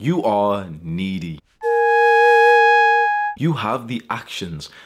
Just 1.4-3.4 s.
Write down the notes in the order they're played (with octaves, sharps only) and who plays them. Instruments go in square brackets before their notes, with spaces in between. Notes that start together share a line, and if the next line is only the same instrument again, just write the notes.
[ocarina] A#4 [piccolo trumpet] G#5